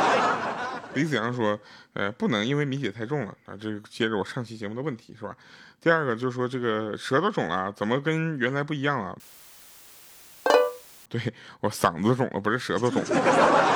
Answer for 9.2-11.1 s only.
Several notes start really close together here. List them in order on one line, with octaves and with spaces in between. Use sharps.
C5 D5 B4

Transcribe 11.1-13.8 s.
对我嗓子肿了，不是舌头肿，